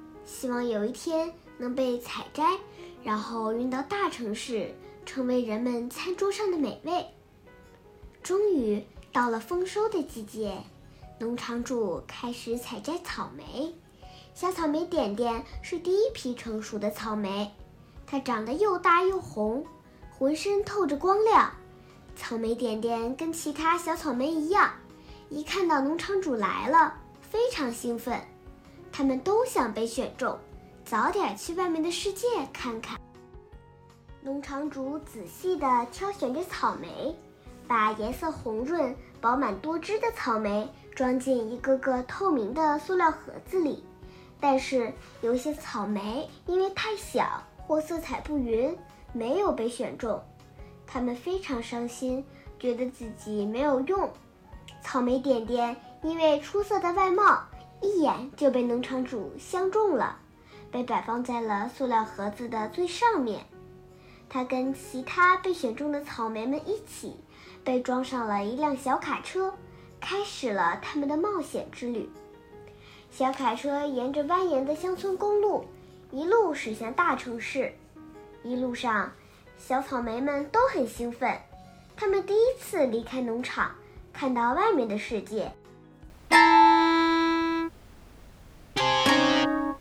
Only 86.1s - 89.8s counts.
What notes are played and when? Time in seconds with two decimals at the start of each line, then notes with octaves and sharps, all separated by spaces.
86.32 E4 A5 A#5 C6
88.77 G4 G#4 C5 A5
89.06 C#4 D#4 C#5 A#5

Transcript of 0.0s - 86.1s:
希望有一天能被采摘，然后运到大城市，成为人们餐桌上的美味。终于到了丰收的季节，农场主开始采摘草莓。小草莓点点是第一批成熟的草莓，它长得又大又红。浑身透着光亮，草莓点点跟其他小草莓一样，一看到农场主来了，非常兴奋。他们都想被选中，早点去外面的世界看看。农场主仔细地挑选着草莓，把颜色红润、饱满多汁的草莓装进一个个透明的塑料盒子里。但是有些草莓因为太小或色彩不匀。没有被选中，他们非常伤心，觉得自己没有用。草莓点点因为出色的外貌，一眼就被农场主相中了，被摆放在了塑料盒子的最上面。他跟其他被选中的草莓们一起，被装上了一辆小卡车，开始了他们的冒险之旅。小卡车沿着蜿蜒的乡村公路，一路驶向大城市。一路上，小草莓们都很兴奋，他们第一次离开农场，看到外面的世界。